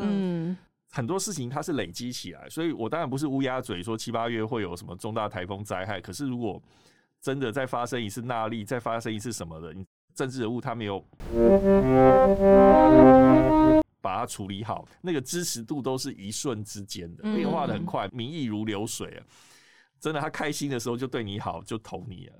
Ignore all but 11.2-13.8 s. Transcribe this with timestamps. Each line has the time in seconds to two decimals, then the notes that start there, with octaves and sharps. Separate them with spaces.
11.28 A#2
11.44 G3
11.59 G3
11.74 C3
11.90 C4
12.05 G3
12.20 G3
12.36 G3
12.52 C4
12.67 D#4
12.83 C3
12.97 C4
13.13 C3
13.28 D#4
13.44 D#4
13.60 C3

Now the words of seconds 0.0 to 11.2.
嗯，很多事情它是累积起来，所以我当然不是乌鸦嘴说七八月会有什么重大台风灾害。可是如果真的再发生一次纳利，再发生一次什么的，你政治人物他没有